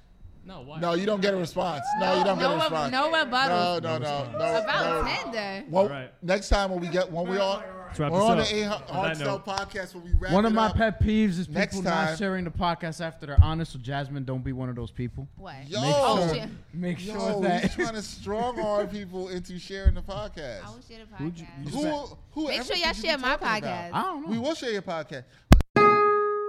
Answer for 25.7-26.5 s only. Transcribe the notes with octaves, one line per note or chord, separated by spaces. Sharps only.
G#4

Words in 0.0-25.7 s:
No, why? no, you don't get a response. No, you don't get a no, response. no No, no, no, no. About no. Tinder. Well, All right. next time when we get when we all we're on up. the A On that Hard Sell note. podcast when we wrap One of it my up. pet peeves is people not sharing the podcast after they're honest. So Jasmine, don't be one of those people. What? Yo, Make Oh, sure, shit. make sure yo, that you trying to strong arm people into sharing the podcast. I will share the Who'd you- podcast. you- Who, who Make sure y'all share my podcast. I don't know. We will share your podcast.